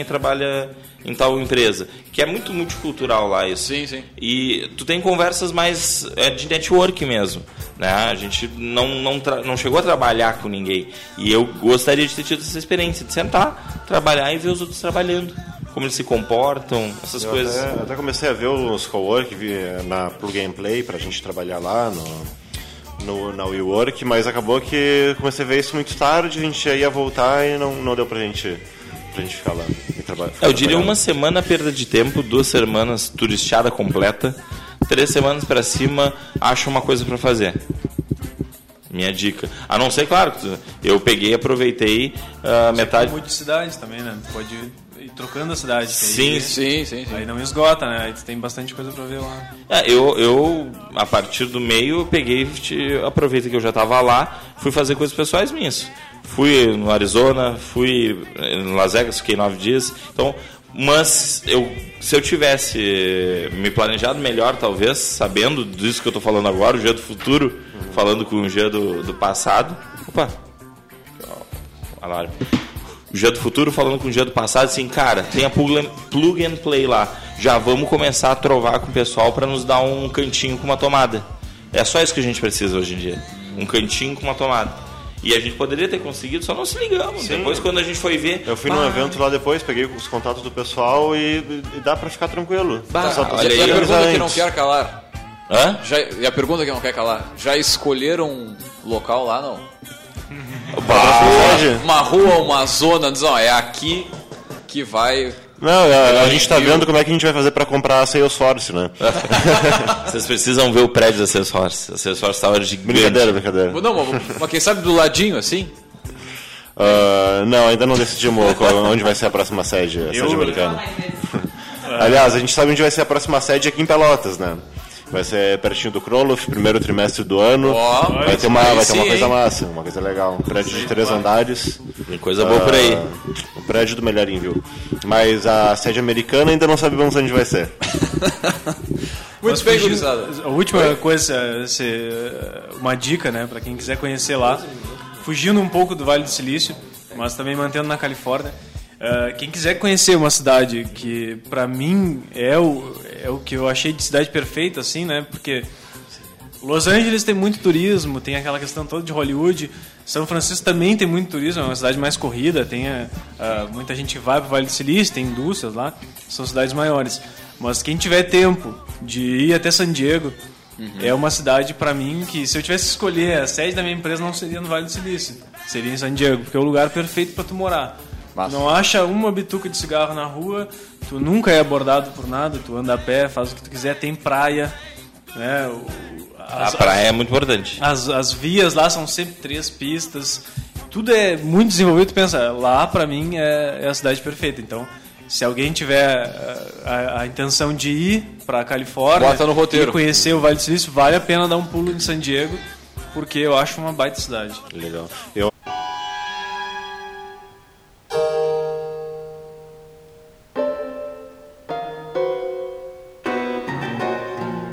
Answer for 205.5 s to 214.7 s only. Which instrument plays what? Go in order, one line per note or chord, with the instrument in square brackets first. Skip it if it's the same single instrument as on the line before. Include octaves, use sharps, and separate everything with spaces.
[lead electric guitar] G4 B5 [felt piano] F#5 [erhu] G#5
[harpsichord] D#3 G#4 A#4 G5
[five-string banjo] C4 A4 D5
D#3 F5
F#4 B4 C5
[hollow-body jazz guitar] B3 D#4 E4 F#4 C5
F2 C#3 A#5
A#2 F3 G5 A5
F4 F#4 C5 C#5 D#5 G#5
A#2 F3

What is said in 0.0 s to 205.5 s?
trabalha em tal empresa, que é muito multicultural lá isso. Sim, sim. E tu tem conversas mais é, de network mesmo, né? A gente não, não, não chegou a trabalhar com ninguém. E eu gostaria de ter tido essa experiência, de sentar, trabalhar e ver os outros trabalhando. Como eles se comportam, essas Eu coisas. até, até comecei a ver os co-work na Plug and Play pra gente trabalhar lá no, no, na WeWork, mas acabou que comecei a ver isso muito tarde, a gente ia voltar e não, não deu pra gente, pra gente ficar lá. e É, Eu diria uma semana perda de tempo, duas semanas turisteada completa, três semanas pra cima, acho uma coisa pra fazer. Minha dica. A não ser, claro, eu peguei e aproveitei a metade. Muito de cidade também, né? Pode ir trocando a cidade. Sim, aí, Sim, sim, sim. Aí não esgota, né? Aí tem bastante coisa pra ver lá. É, eu, eu, a partir do meio, eu peguei, aproveitei que eu já estava lá, fui fazer coisas pessoais minhas. Fui no Arizona, fui em Las Vegas, fiquei nove dias. Então, mas eu, se eu tivesse me planejado melhor, talvez, sabendo disso que eu estou falando agora, o dia do futuro, falando com o dia do, do passado. Opa! Alarme. O dia do futuro falando com o dia do passado, assim, cara, tem a plug and, play lá. Já vamos começar a trovar com o pessoal para nos dar um cantinho com uma tomada. É só isso que a gente precisa hoje em dia. Um cantinho com uma tomada. E a gente poderia ter conseguido, só não se ligamos. Depois, quando a gente foi ver. Eu fui num "Ah, evento lá depois, peguei os contatos do pessoal e, e dá pra ficar tranquilo. Bah, Só- olha E aí, a pergunta organizar que não antes. quer calar. Hã? Já, e a pergunta que não quer calar. Já escolheram um local lá, não? Pode? Uma rua, uma zona, diz, ó, é aqui que vai... Não, a, a gente tá vendo como é que a gente vai fazer pra comprar a Salesforce, né? Vocês precisam ver o prédio da Salesforce. A Salesforce é gigante. Brincadeira, brincadeira. Não, mas, mas quem sabe do ladinho, assim? Ah, não, ainda não decidimos onde vai ser a próxima sede, a sede americana. Aliás, a gente sabe onde vai ser a próxima sede aqui em Pelotas, né? Vai ser pertinho do Kroloff, primeiro trimestre do ano. Ó, vai ter uma, vai ter uma coisa hein? massa, uma coisa legal. Um prédio de três andares. Tem coisa boa por aí. Ah, O prédio do Melhorim, viu? Mas a sede americana ainda não sabemos onde vai ser. Muito bem, gurizada. A última coisa, esse, eh, uma dica, né, para quem quiser conhecer lá, fugindo um pouco do Vale do Silício, mas também mantendo na Califórnia. eh, quem quiser conhecer uma cidade que, para mim, é o, é o que eu achei de cidade perfeita, assim, né, porque Los Angeles tem muito turismo, tem aquela questão toda de Hollywood. São Francisco também tem muito turismo, é uma cidade mais corrida, tem ah, ah, muita gente que vai para o Vale do Silício, tem indústrias lá, são cidades maiores. Mas quem tiver tempo de ir até San Diego, é uma cidade para mim que se eu tivesse que escolher a sede da minha empresa não seria no Vale do Silício, seria em San Diego, porque é o lugar perfeito para tu morar. Massa. Não acha uma bituca de cigarro na rua, tu nunca é abordado por nada, tu anda a pé, faz o que tu quiser, tem praia, né? o- A as- praia é muito importante. as, as vias lá são sempre três pistas. Tudo é muito desenvolvido. Tu pensa, lá pra mim é, é a cidade perfeita. Então, se alguém tiver eh, a, a intenção de ir pra Califórnia Bota no roteiro. e conhecer o Vale do Silício, vale a pena dar um pulo em San Diego, porque eu acho uma baita cidade. Legal. Eu